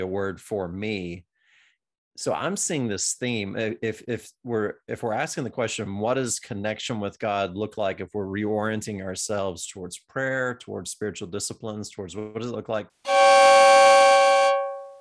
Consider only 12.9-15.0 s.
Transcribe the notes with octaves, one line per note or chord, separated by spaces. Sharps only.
C#5 G5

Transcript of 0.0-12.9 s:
a word for me. So I'm seeing this theme. Uh, if if we're if we're asking the question, what does connection with God look like if we're reorienting ourselves towards prayer, towards spiritual disciplines, towards what does it look like